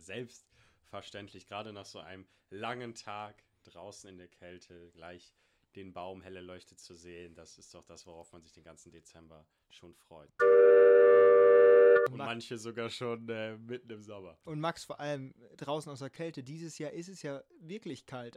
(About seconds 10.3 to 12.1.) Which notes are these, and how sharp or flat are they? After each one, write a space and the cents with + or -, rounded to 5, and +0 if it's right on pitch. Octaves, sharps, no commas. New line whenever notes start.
G4 +0 A#4 +45 D5 +0